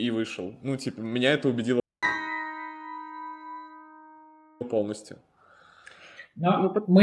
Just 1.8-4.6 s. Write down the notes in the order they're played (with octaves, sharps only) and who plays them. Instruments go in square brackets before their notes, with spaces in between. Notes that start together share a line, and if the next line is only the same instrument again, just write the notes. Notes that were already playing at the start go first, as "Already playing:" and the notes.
[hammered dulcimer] D#4 [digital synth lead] B5 [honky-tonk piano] A#6 B6